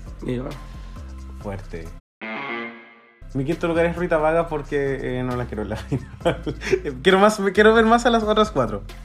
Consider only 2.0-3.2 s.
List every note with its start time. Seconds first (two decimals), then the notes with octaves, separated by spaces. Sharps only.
2.22 A2
2.36 C#3
2.49 A#2